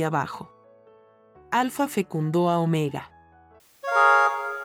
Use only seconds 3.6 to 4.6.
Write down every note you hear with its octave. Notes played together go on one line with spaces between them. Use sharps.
G#4 A#4 C#5 F5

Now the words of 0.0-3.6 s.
abajo. Alfa fecundó a Omega.